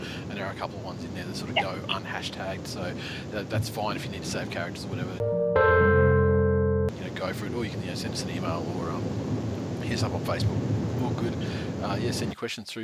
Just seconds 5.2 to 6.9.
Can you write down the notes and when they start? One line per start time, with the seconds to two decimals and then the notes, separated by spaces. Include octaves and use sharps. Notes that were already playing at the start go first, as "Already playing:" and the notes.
Already playing: A2 A#4 D5
5.32 F3
5.56 F2 A4 C5
5.80 C3 G3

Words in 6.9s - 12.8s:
You know, go for it, or you can you know, send us an email or um, hit us up on Facebook. All good. Uh, yeah, send your questions through.